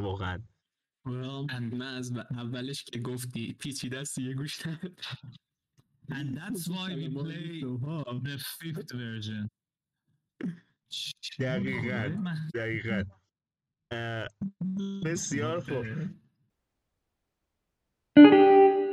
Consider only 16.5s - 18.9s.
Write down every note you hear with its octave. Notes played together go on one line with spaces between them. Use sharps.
D4
G#4
G4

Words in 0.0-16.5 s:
واقعا. من از اولش که گفتی پیچیده است یه گوش. And that's why we play the fifth version. دقیقاً. دقیقا. بسیار خوب.